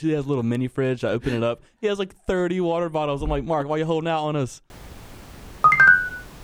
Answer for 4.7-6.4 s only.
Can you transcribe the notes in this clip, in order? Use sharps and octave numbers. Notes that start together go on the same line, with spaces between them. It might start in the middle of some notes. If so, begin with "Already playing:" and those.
D#6
C7
G6
F#6